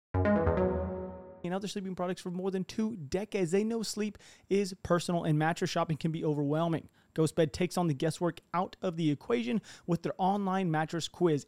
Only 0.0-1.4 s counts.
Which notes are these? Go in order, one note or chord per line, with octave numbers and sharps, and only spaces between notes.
F#2
G#3
E3
E2
F#3